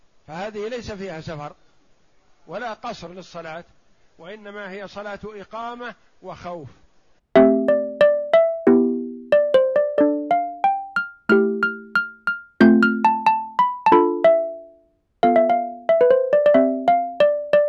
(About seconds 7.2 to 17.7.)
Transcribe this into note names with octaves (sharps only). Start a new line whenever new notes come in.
A3 C4 G4 E5
D5
D5
E5
B3 E4 G4
D5
C5
D5
D4 A4 D5
F5
G5
F6
A3 E4 G4 F6
F6
F6
F6
A3 C4 F4 G6
F6
A5
A5
B5
A5
D4 F4 A4 B5
E5
B3 F4 A4 F5
E5
F5
E5
B4
C5
D5
D5
C4 G4 E5
F5
D5
D5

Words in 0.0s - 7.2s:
فهذه ليس فيها سفر ولا قصر للصلاة وإنما هي صلاة إقامة وخوف.